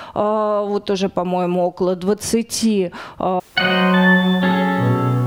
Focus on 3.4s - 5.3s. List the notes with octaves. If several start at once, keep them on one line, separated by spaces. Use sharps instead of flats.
F#3 C5 D#5 F#5
A5
C#4 G#4 A4
B2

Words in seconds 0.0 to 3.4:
вот уже, по-моему, около 20